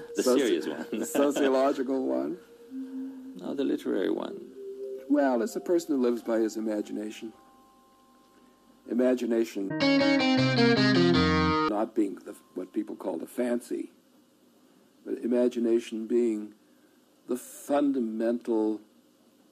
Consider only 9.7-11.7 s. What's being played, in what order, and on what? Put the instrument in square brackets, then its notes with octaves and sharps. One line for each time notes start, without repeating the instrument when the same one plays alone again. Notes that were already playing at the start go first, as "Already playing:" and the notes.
Already playing: [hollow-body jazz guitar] D#3 D#4
[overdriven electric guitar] C#4
[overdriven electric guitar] C#4 [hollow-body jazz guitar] D#4
[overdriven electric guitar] C4
[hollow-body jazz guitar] C3 [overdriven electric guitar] C4
[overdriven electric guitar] A#3
[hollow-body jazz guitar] C3 [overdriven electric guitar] G#3
[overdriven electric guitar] F3
[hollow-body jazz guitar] F2 [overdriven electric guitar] D#3